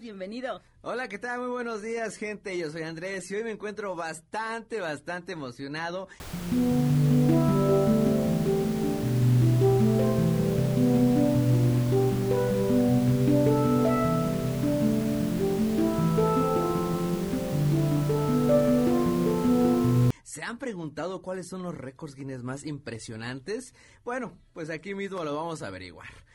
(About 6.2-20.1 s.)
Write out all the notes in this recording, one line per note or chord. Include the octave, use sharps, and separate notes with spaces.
F3
B3
D3
D3
B3
E4
G3
G4
A3
C4
E3
G4
A3
D4
B2
B2
E4
G4
A3
C5
E3
G3
C3
B3
B3
D4
B2
F4
D4
G4
G3
B4
G3
B3
C3
C3
D4
A4
B3
E5
E3
G3
C3
D4
A3
D4
F3
G4
A3
E4
E3
A4
C4
F4
F3
F3
G3
C4
D3
E4
D4
A4
B3
D5
B3
F4
F3
A4
B3
F4
B2